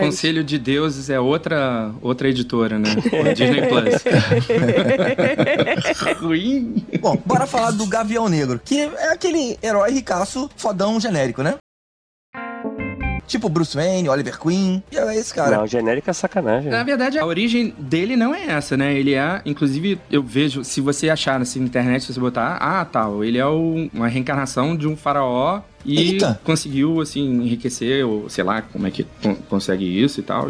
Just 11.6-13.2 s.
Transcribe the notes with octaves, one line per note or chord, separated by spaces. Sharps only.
A#3 C4 C6 F6
A3 C4 C#4
E2 G2 C5
C2 F#3 C5 G5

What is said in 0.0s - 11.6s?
Conselho de Deuses é outra, outra editora, né? Disney Plus. Ruim. Bom, bora falar do Gavião Negro, que é aquele herói ricaço, fodão genérico, né?